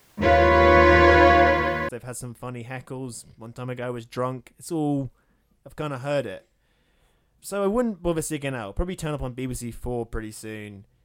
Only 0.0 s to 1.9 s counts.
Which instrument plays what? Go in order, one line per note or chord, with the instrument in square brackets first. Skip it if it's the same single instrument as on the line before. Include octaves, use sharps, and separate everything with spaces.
[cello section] D#2 F4 B4 C#5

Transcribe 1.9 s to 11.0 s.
They've had some funny heckles. One time a guy was drunk. It's all I've kind of heard it, so I wouldn't bother seeking out. Probably turn up on BBC Four pretty soon.